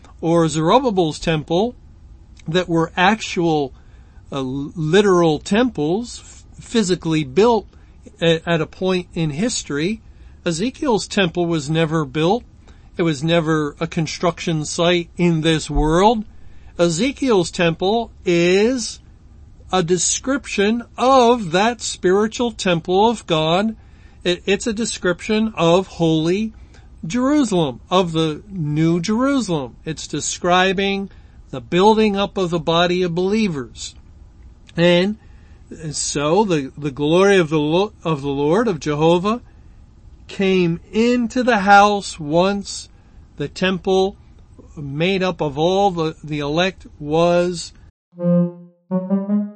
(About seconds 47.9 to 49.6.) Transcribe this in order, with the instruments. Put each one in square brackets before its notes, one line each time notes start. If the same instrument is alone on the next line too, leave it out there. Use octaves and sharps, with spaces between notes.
[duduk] F3
F#3
G3
G#3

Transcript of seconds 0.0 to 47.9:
or Zerubbabel's temple that were actual uh, literal temples physically built at, at a point in history. Ezekiel's temple was never built. It was never a construction site in this world. Ezekiel's temple is a description of that spiritual temple of God. It's a description of holy Jerusalem, of the New Jerusalem. It's describing the building up of the body of believers. And so the, the glory of the, of the Lord, of Jehovah, came into the house once the temple made up of all the, the elect was